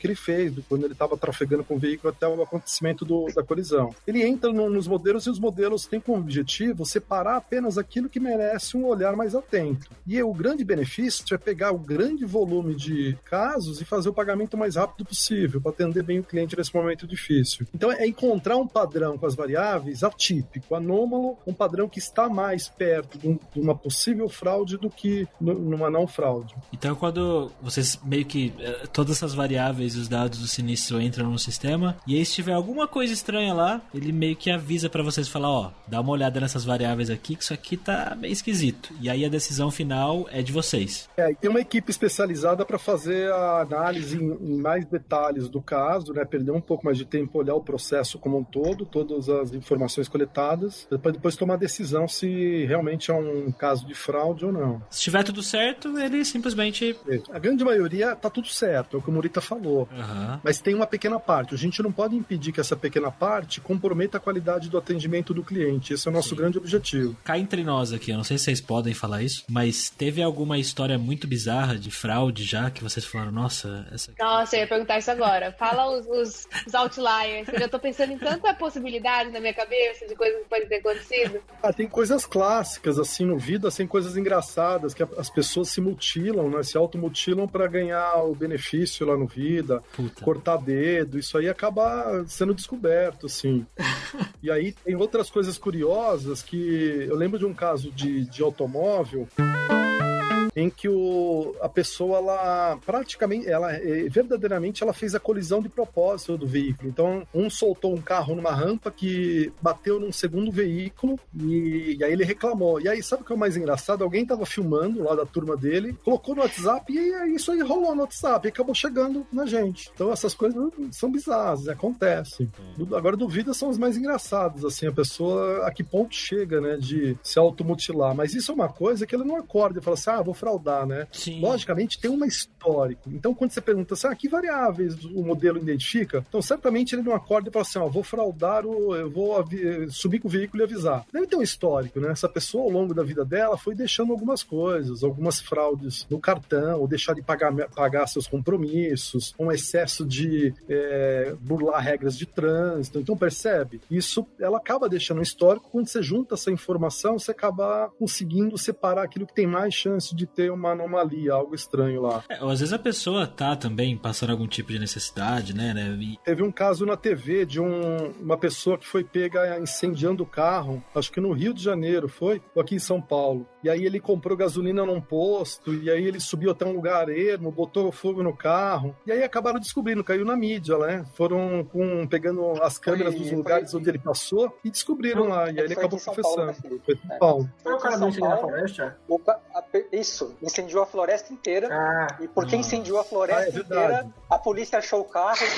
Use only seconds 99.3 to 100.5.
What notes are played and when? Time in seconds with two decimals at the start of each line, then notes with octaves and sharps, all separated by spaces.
99.39 D3 A4
99.54 B4
99.69 A3 D4 B4
99.84 C5
100.00 D3 E5
100.21 G#4
100.30 A3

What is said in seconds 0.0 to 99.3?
que ele fez, do, quando ele estava trafegando com o veículo até o acontecimento do, da colisão. Ele entra no, nos modelos e os modelos têm como objetivo separar apenas aquilo que merece um olhar mais atento. E o grande benefício é pegar o grande volume de casos e fazer o pagamento mais rápido possível, para atender bem o cliente nesse momento difícil. Então é encontrar um padrão com as variáveis atípico, anômalo, um padrão que está mais perto de, um, de uma possível fraude do que numa não fraude. Então, quando vocês meio que eh, todas essas variáveis e os dados do sinistro entram no sistema, e aí se tiver alguma coisa estranha lá, ele meio que avisa para vocês falar, ó, dá uma olhada nessas variáveis aqui, que isso aqui tá meio esquisito. E aí a decisão final é de vocês. É, e tem uma equipe especializada para fazer a análise em, em, mais detalhes do caso, né? Perder um pouco mais de tempo, olhar o processo como um todo, todas as informações coletadas, depois, depois tomar a decisão se realmente é um caso de fraude ou não. Se tiver tudo certo, ele simplesmente. A grande maioria tá tudo certo, é o que o Murita falou. Uhum. Mas tem uma pequena parte. A gente não pode impedir que essa pequena parte comprometa a qualidade do atendimento do cliente. Esse é o nosso Sim. grande objetivo. Cá entre nós aqui, eu não sei se vocês podem falar isso, mas teve alguma história muito bizarra de fraude já que vocês falaram, nossa, essa. Nossa, eu ia perguntar isso agora. Fala os, os, os outliers. Eu já tô pensando em tanta possibilidade na minha cabeça de coisas que podem ter acontecido. Ah, tem coisas clássicas, assim, no vida, tem coisas engraçadas, que as pessoas se mutilam, né? Se automutilam para ganhar o benefício lá no vida, Puta. cortar dedo, isso aí acaba sendo descoberto, assim. e aí tem outras coisas curiosas que eu lembro de um caso de, de automóvel